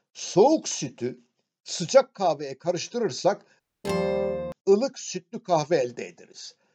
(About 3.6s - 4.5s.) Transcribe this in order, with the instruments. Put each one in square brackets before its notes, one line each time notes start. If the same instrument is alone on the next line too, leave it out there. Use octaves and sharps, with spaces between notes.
[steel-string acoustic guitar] D#2 F3 C5 [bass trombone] G3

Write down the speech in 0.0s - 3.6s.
soğuk sütü sıcak kahveye karıştırırsak